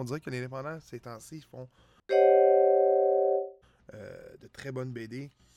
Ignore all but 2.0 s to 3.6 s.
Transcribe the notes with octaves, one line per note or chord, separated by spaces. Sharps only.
G4 C5 C#5 D#5 F#5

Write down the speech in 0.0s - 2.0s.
On dirait que l'indépendant, ces temps-ci, ils font